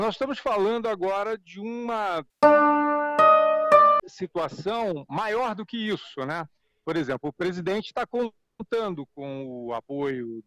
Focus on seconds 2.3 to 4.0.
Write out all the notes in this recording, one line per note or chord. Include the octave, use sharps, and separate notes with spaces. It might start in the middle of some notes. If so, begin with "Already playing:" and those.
D4
D#5
D5